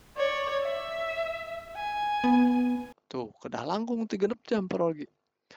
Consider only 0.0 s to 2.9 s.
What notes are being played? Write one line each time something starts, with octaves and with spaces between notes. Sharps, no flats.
C#5 D5
E5
G#5
B3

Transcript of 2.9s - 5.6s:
Tuh kedah langkung ti genep jam parogi.